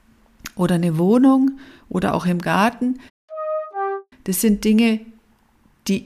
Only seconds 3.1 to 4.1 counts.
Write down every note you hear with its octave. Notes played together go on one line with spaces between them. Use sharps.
D#5
G4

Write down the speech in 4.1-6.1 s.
das sind Dinge, die